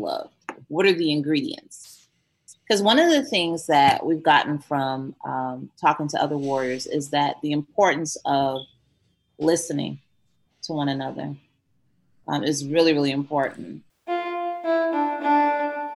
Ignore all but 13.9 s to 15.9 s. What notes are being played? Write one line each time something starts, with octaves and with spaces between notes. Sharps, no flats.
F4
E4
D4
D4